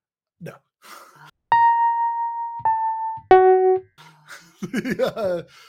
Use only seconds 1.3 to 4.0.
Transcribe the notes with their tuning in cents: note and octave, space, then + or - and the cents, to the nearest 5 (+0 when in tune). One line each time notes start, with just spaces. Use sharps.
A#5 +0
A5 +20
F#4 +15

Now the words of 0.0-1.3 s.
No.